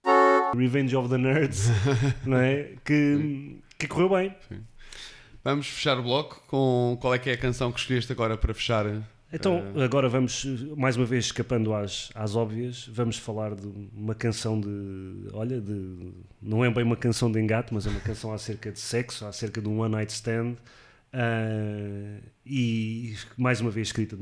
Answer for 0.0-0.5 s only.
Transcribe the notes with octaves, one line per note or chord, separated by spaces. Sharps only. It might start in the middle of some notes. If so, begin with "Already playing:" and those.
C#4 F#4 A4 A#5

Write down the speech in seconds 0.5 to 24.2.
Revenge of the Nerds, não é? Que, que correu bem. Vamos fechar o bloco com qual é que é a canção que escolheste agora para fechar? Então, eh, agora vamos, mais uma vez escapando às, às óbvias, vamos falar de uma canção de. Olha, de. Não é bem uma canção de engate, mas é uma canção acerca de sexo, acerca de um one night stand. ah, e mais uma vez escrita de